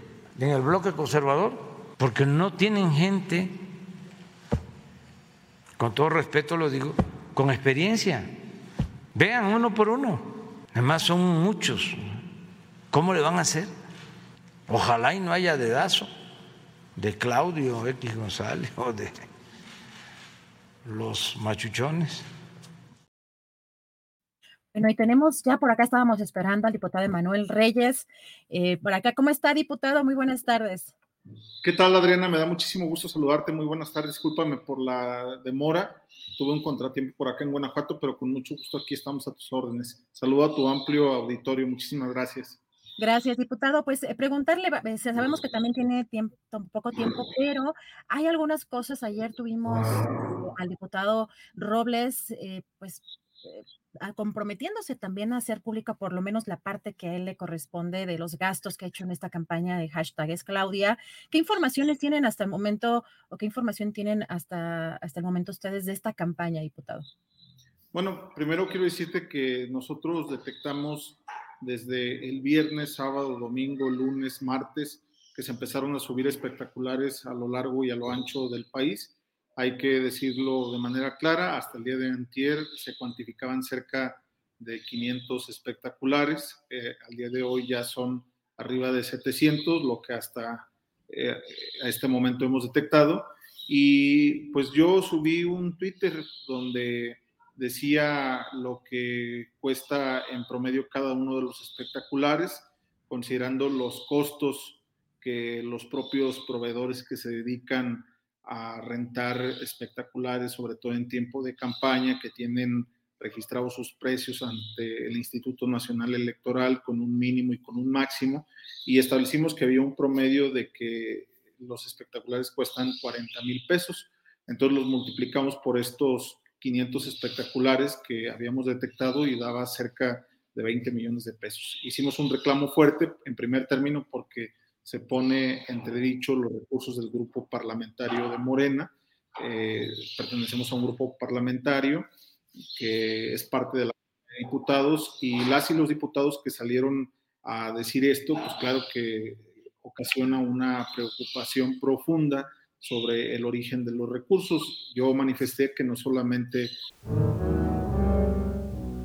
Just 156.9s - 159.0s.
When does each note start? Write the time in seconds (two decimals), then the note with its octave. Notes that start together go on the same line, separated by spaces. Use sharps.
157.06 F#1 F2 A2 D3 D#3
157.37 D#2 G#2 D#3 E3 F#3
157.86 C#2 F#2 B2 G3 G#3
158.70 B1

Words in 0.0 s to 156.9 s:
en el bloque conservador, porque no tienen gente, con todo respeto lo digo, con experiencia. Vean uno por uno. Además son muchos. ¿Cómo le van a hacer? Ojalá y no haya dedazo de Claudio X González o de los machuchones. Bueno, y tenemos ya por acá, estábamos esperando al diputado Emanuel Reyes. Eh, por acá, ¿cómo está, diputado? Muy buenas tardes. ¿Qué tal, Adriana? Me da muchísimo gusto saludarte. Muy buenas tardes. Discúlpame por la demora. Tuve un contratiempo por acá en Guanajuato, pero con mucho gusto aquí estamos a tus órdenes. Saludo a tu amplio auditorio. Muchísimas gracias. Gracias, diputado. Pues eh, preguntarle, eh, sabemos que también tiene tiempo, poco tiempo, pero hay algunas cosas. Ayer tuvimos eh, al diputado Robles, eh, pues eh, comprometiéndose también a hacer pública por lo menos la parte que a él le corresponde de los gastos que ha hecho en esta campaña de hashtag es Claudia. ¿Qué informaciones tienen hasta el momento o qué información tienen hasta, hasta el momento ustedes de esta campaña, diputado? Bueno, primero quiero decirte que nosotros detectamos desde el viernes, sábado, domingo, lunes, martes, que se empezaron a subir espectaculares a lo largo y a lo ancho del país. Hay que decirlo de manera clara, hasta el día de antier se cuantificaban cerca de 500 espectaculares, eh, al día de hoy ya son arriba de 700, lo que hasta eh, a este momento hemos detectado. Y pues yo subí un Twitter donde decía lo que cuesta en promedio cada uno de los espectaculares, considerando los costos que los propios proveedores que se dedican a rentar espectaculares, sobre todo en tiempo de campaña, que tienen registrados sus precios ante el Instituto Nacional Electoral con un mínimo y con un máximo, y establecimos que había un promedio de que los espectaculares cuestan 40 mil pesos. Entonces los multiplicamos por estos 500 espectaculares que habíamos detectado y daba cerca de 20 millones de pesos. Hicimos un reclamo fuerte, en primer término, porque se pone entredicho los recursos del grupo parlamentario de Morena. Eh, pertenecemos a un grupo parlamentario que es parte de la de diputados y las y los diputados que salieron a decir esto, pues claro que ocasiona una preocupación profunda sobre el origen de los recursos. Yo manifesté que no solamente